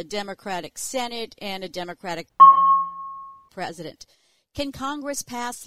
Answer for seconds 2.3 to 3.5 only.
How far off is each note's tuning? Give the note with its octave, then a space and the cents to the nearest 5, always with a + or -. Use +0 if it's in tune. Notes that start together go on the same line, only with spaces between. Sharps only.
C#6 -30